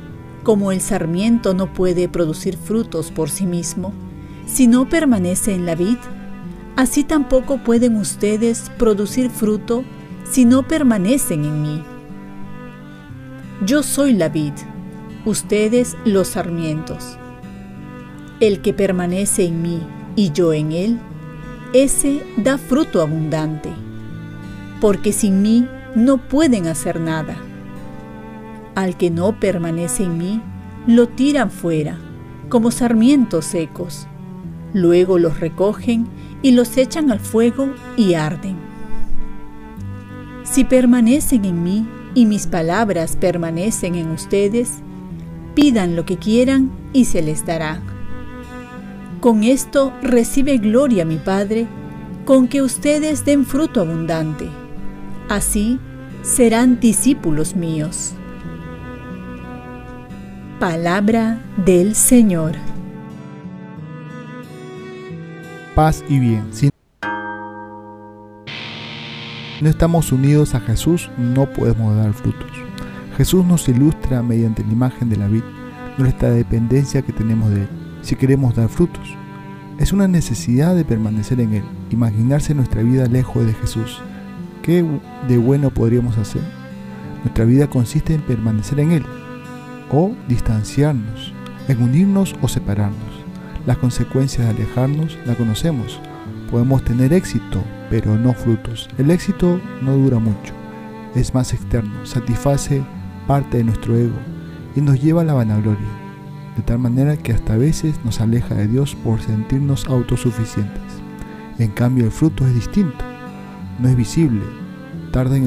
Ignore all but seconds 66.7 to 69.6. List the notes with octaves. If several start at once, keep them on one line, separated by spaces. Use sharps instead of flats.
G#2 E4 A#5 D6 G6
D2 A#2